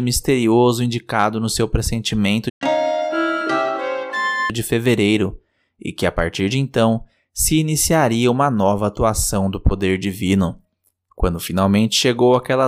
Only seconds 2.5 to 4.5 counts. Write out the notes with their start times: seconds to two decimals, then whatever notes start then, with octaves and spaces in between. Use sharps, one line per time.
2.63 C#4 D#4 F5
3.12 E4 F6
3.49 C#4 G4 E5
3.79 C5 C#5
4.13 C6 A6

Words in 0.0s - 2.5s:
misterioso indicado no seu pressentimento